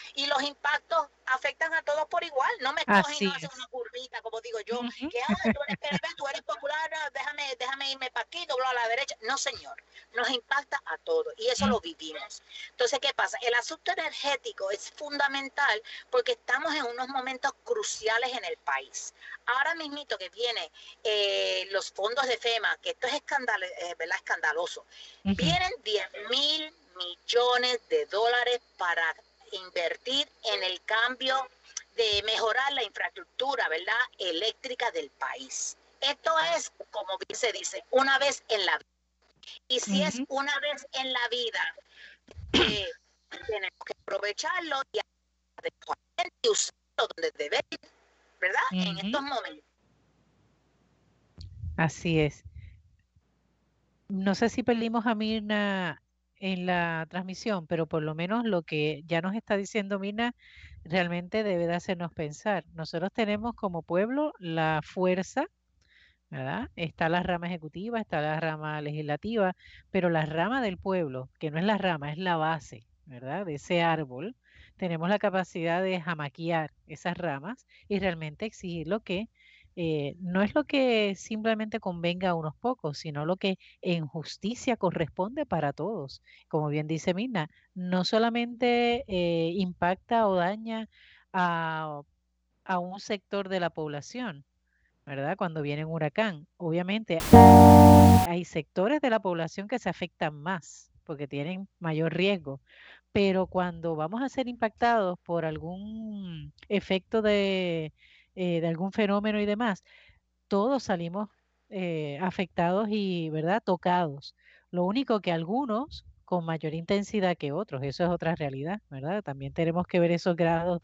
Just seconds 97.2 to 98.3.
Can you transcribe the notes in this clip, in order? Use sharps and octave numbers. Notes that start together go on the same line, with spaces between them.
F#2 A#3 D4 F#5 A#5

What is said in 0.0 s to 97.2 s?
y los impactos afectan a todos por igual. No me cogen y no hacen una curvita, como digo yo, que ah, tú eres PNP, tú eres popular, déjame, déjame irme para aquí, doblo a la derecha. No, señor, nos impacta a todos y eso lo vivimos. Entonces, ¿qué pasa? El asunto energético es fundamental porque estamos en unos momentos cruciales en el país. Ahora mismito que viene eh, los fondos de FEMA, que esto es eh, ¿verdad? escandaloso, vienen 10 mil millones de dólares para invertir en el cambio de mejorar la infraestructura, ¿verdad? Eléctrica del país. Esto es, como bien se dice, una vez en la vida. Y si es una vez en la vida, eh, tenemos que aprovecharlo y usarlo donde debe, ¿verdad? En estos momentos. Así es. No sé si perdimos a Mirna en la transmisión, pero por lo menos lo que ya nos está diciendo Mina realmente debe de hacernos pensar. Nosotros tenemos como pueblo la fuerza, ¿verdad? Está la rama ejecutiva, está la rama legislativa, pero la rama del pueblo, que no es la rama, es la base, ¿verdad? De ese árbol, tenemos la capacidad de jamaquear esas ramas y realmente exigir lo que eh, no es lo que simplemente convenga a unos pocos, sino lo que en justicia corresponde para todos. Como bien dice Mina, no solamente eh, impacta o daña a, a un sector de la población, ¿verdad? Cuando viene un huracán. Obviamente